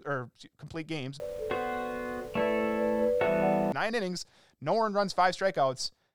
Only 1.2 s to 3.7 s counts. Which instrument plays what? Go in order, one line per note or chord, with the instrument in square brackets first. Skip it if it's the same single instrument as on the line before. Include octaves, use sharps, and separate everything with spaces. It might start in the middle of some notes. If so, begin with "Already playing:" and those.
Already playing: [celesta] B4 C5 D5
A4
[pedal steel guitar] B3 F#4 C5 [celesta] B4
[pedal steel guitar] A3 E4 A4 [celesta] B4 D5
[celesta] C5
B4 D5
B4 D5
[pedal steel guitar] E3 G3 B3 F#4 A4 [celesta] C5 E5
[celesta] D5 F#5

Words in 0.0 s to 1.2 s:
or complete games.